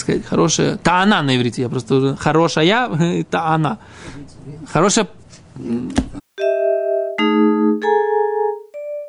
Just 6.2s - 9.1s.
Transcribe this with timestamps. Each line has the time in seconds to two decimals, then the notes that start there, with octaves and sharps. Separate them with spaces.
6.38 G4 D#5 E5
7.18 A3 D#4 G#4
7.82 G#4 A4 G#5 A#5
8.74 D5